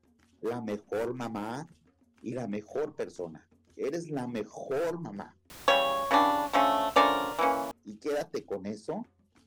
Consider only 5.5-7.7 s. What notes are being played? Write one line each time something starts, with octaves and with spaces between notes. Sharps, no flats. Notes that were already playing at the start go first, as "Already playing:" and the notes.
C#3 E3 G3 C#5
C#3 E3 G3 D4
D3 F3 A3 C#4
D3 F3 A3 C#4 A#4 D5
E3 A#3 C#4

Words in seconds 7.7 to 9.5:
Y quédate con eso.